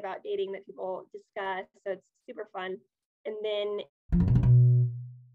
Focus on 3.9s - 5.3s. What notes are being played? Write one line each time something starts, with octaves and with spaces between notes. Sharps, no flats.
F3
F#2
B2
F#2
B2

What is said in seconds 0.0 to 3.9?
about dating that people discuss. So it's super fun. And then